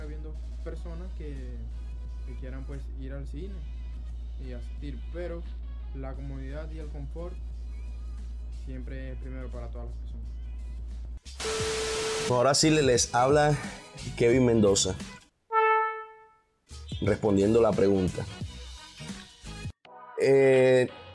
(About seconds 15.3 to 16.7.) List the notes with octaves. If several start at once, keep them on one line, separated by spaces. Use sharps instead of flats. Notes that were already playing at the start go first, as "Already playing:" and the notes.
A4